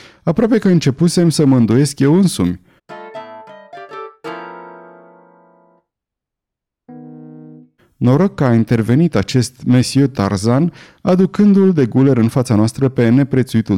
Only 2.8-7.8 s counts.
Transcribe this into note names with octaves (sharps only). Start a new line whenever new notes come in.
G3 A3 F4 A4 D#5
A2 B3 E5 A5
G3 D#5
G4 D5 F5
G4 A4 C#5
F3 A3 B3 C#4 E4 A#4
D#3 B3